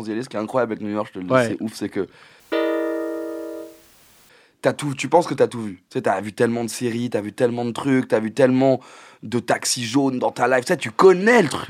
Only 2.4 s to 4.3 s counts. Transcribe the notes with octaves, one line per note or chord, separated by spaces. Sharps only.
E4 G#4 A#4 D5 D#5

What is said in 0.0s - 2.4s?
d'y aller, ce qui est incroyable avec New York, je te le dis, Ouais. c'est ouf, c'est que